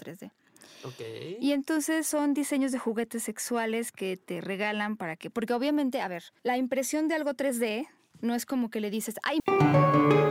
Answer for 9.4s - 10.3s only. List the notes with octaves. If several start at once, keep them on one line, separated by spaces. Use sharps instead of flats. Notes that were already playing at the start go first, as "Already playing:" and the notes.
G4
D3
C#5
D3
G#4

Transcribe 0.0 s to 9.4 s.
3D. Ok. Y entonces son diseños de juguetes sexuales que te regalan para que, porque obviamente, a ver, la impresión de algo 3D no es como que le dices, ay,